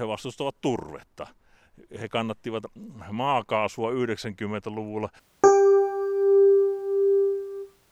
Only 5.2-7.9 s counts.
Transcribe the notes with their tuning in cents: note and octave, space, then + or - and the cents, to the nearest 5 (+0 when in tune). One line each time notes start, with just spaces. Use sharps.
G4 +15 D6 +0